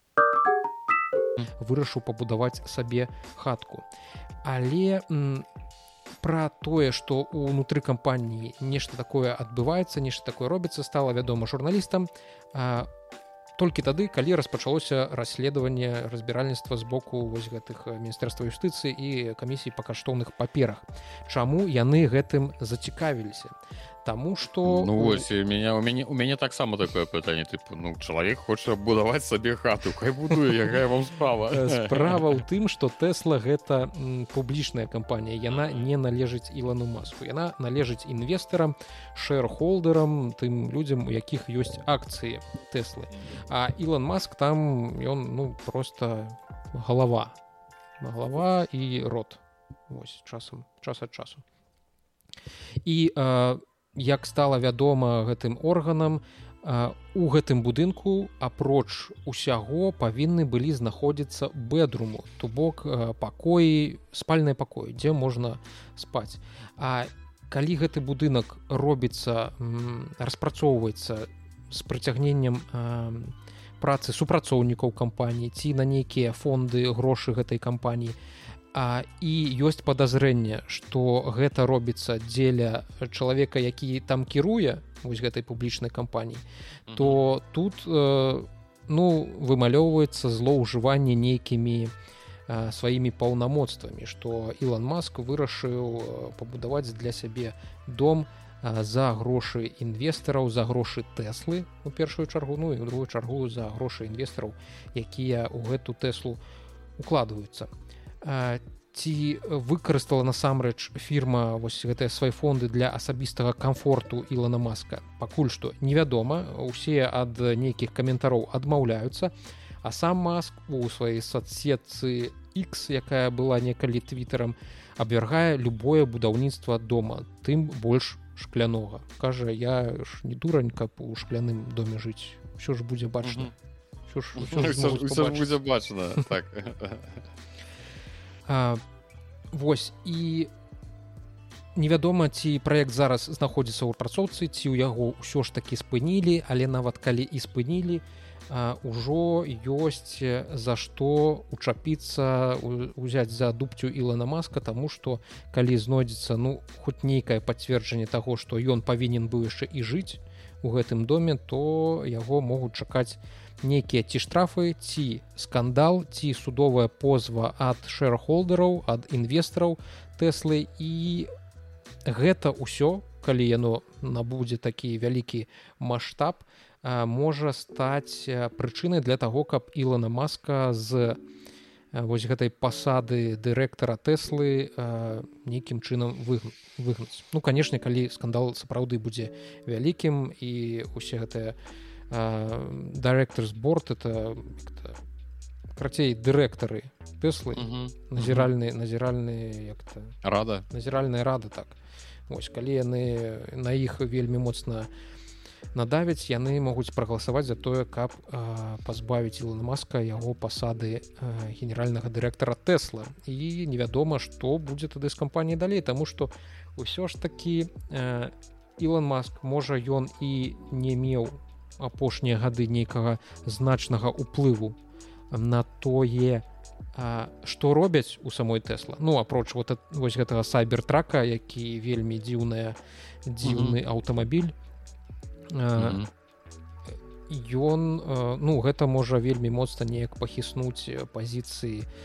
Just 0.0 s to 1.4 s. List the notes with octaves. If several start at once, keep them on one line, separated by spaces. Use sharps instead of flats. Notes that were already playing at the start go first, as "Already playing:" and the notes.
A#4 D5 D6 D#6 F6 G6
D6 E6
G4 G#4 F#5 G#6
A#5
D#6 E6 B6 E7
G4 A4 A#4 C5